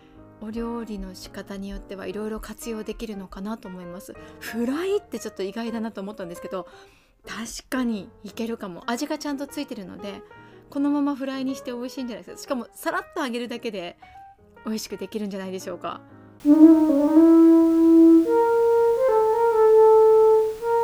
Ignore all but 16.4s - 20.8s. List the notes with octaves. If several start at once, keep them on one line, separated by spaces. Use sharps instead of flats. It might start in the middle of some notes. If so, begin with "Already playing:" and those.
D4
D#4
E4
D#4
C#4
D4
D#4
E4
A#4
C5
A4
A4
A#4
A4
A4
A#4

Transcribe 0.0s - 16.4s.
お料理の仕方によってはいろいろ活用できるのかなと思います。フライってちょっと意外だなと思ったんですけど確かにいけるかも。味がちゃんとついてるのでこのままフライにして美味しいんじゃないですか。しかもさらっと揚げるだけで美味しくできるんじゃないでしょうか。